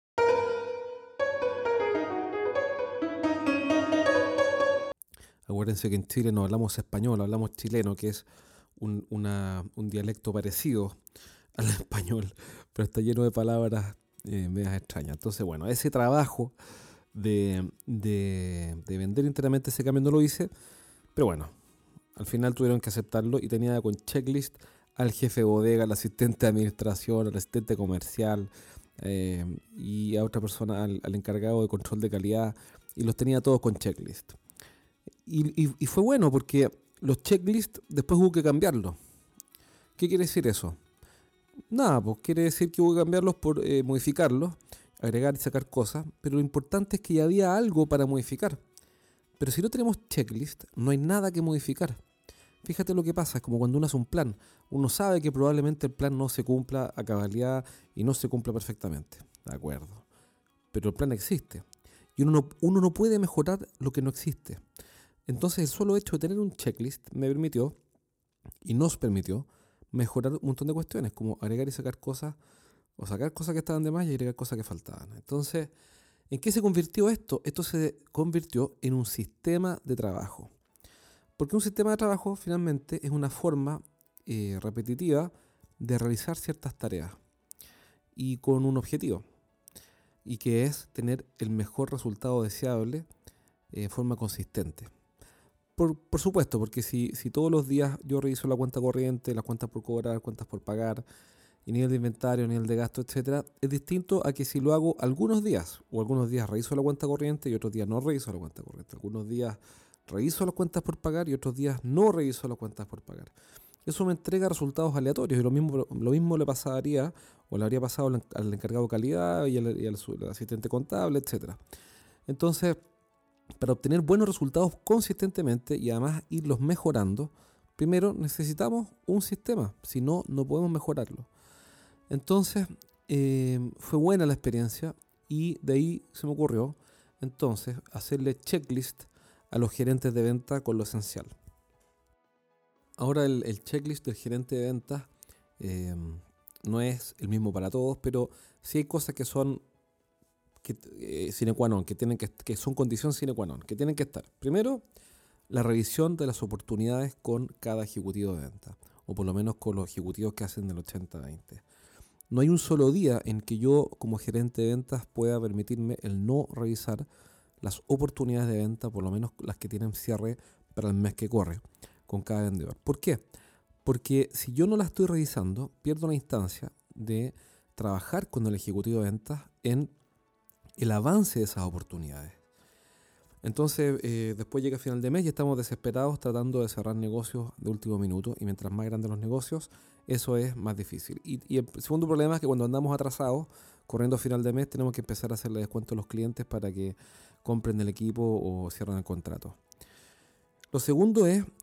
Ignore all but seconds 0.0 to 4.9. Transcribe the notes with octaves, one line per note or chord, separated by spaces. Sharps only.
A#4
B4
C#5
B4
A#4
G#4
D#4
F#4
G#4
B4
C#5
B4
E4
D#4
C#4
D#4
D#4
C#5
B4
C#5
C#5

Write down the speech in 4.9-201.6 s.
Acuérdense que en Chile no hablamos español, hablamos chileno, que es un, dialecto parecido al español, pero está lleno de palabras eh, medias extrañas. Entonces, bueno, ese trabajo de, de, de vender internamente ese cambio no lo hice, pero bueno, al final tuvieron que aceptarlo y tenía con checklist al jefe de bodega, al asistente de administración, al asistente comercial, eh, y a otra persona, al, encargado de control de calidad, y los tenía todos con checklist. Y, fue bueno porque los checklists después hubo que cambiarlos. ¿Qué quiere decir eso? Nada, pues quiere decir que hubo que cambiarlos por eh, modificarlos, agregar y sacar cosas, pero lo importante es que ya había algo para modificar. Pero si no tenemos checklist, no hay nada que modificar. Fíjate lo que pasa, es como cuando uno hace un plan. Uno sabe que probablemente el plan no se cumpla a cabalidad y no se cumpla perfectamente. De acuerdo. Pero el plan existe. Y uno no, uno no puede mejorar lo que no existe. Entonces el solo hecho de tener un checklist me permitió y nos permitió mejorar un montón de cuestiones, como agregar y sacar cosas, o sacar cosas que estaban de más y agregar cosas que faltaban. Entonces, ¿en qué se convirtió esto? Esto se convirtió en un sistema de trabajo. Porque un sistema de trabajo finalmente es una forma eh, repetitiva de realizar ciertas tareas y con un objetivo, y que es tener el mejor resultado deseable eh, en forma consistente. Por, supuesto, porque si, si, todos los días yo reviso la cuenta corriente, las cuentas por cobrar, cuentas por pagar, y nivel de inventario, nivel de gasto, etcétera, es distinto a que si lo hago algunos días, o algunos días reviso la cuenta corriente y otros días no reviso la cuenta corriente. Algunos días reviso las cuentas por pagar y otros días no reviso las cuentas por pagar. Eso me entrega resultados aleatorios y lo mismo, lo mismo le pasaría o le habría pasado al, encargado de calidad y al, asistente contable, etc. Entonces, para obtener buenos resultados consistentemente y además irlos mejorando, primero necesitamos un sistema, si no, no podemos mejorarlo. Entonces, eh, fue buena la experiencia y de ahí se me ocurrió entonces hacerle checklist a los gerentes de venta con lo esencial. Ahora el, checklist del gerente de ventas em, no es el mismo para todos, pero sí hay cosas que son que, eh, que, tienen que son condición sine qua non, que tienen que estar. Primero, la revisión de las oportunidades con cada ejecutivo de venta, o por lo menos con los ejecutivos que hacen del 80-20. No hay un solo día en que yo como gerente de ventas pueda permitirme el no revisar las oportunidades de venta, por lo menos las que tienen cierre para el mes que corre con cada vendedor. ¿Por qué? Porque si yo no la estoy revisando, pierdo la instancia de trabajar con el ejecutivo de ventas en el avance de esas oportunidades. Entonces, eh, después llega el final de mes y estamos desesperados tratando de cerrar negocios de último minuto. Y mientras más grandes los negocios, eso es más difícil. Y, y, el segundo problema es que cuando andamos atrasados, corriendo a final de mes, tenemos que empezar a hacerle descuento a los clientes para que compren el equipo o cierren el contrato. Lo segundo es